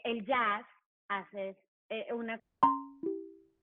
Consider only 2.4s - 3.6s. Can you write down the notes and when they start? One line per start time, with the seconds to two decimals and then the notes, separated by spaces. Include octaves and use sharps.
2.63 C#4 A#5 C6
3.03 E4 G4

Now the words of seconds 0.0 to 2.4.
el jazz hace, eh, una